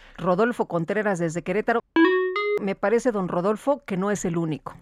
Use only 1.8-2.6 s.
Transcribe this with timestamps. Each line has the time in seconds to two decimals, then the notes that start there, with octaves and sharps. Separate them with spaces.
1.96 E4
2.05 F#4
2.36 G#4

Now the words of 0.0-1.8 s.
Rodolfo Contreras desde Querétaro.